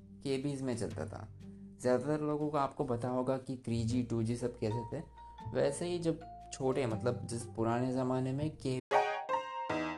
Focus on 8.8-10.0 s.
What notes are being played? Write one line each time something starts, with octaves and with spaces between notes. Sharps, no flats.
G#4 C#5 D#5 F#5 G5 A#5
C5 A#5
E2 D#4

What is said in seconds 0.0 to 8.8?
के बीज में चलता था। ज़्यादातर लोगों को आपको पता होगा कि थ्री जी टू जी सब कैसे थे। वैसे ही जब छोटे मतलब जिस पुराने ज़माने में के